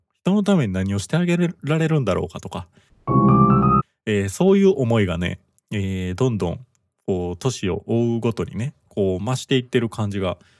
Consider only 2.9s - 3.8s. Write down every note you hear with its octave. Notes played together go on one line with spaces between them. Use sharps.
C#2 C3 E3 G3 C#6
D6
E6
D#6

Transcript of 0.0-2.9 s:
人のために何をしてあげられるんだろうかとか、